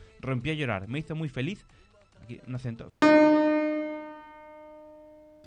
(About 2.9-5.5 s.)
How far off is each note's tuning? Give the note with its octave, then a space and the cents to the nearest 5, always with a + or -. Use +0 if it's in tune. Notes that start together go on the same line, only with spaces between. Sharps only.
D#4 -35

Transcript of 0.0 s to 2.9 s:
Rompió a llorar. Me hizo muy feliz. Aquí, un acento.